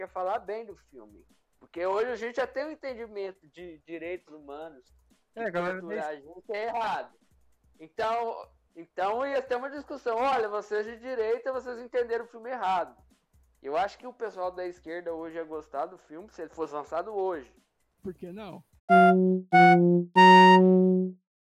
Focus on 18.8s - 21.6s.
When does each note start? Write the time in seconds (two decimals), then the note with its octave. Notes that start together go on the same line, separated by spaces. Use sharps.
18.90 F#3 F5
19.53 F3 F#5
20.16 F#3 A#5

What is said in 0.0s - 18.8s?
que ia falar bem do filme. Porque hoje a gente já tem um entendimento de direitos humanos. É, galera torturar a gente é errado. Então, então ia ter uma discussão. Olha, vocês de direita, vocês entenderam o filme errado. Eu acho que o pessoal da esquerda hoje ia gostar do filme se ele fosse lançado hoje. Por que não?